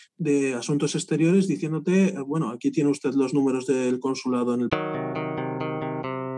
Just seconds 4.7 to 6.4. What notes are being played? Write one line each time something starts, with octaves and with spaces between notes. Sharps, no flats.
D#3 F#3
C3
D#3
C3
D#3
C3
C3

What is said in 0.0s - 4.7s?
de asuntos exteriores diciéndote, eh, bueno, aquí tiene usted los números del consulado en el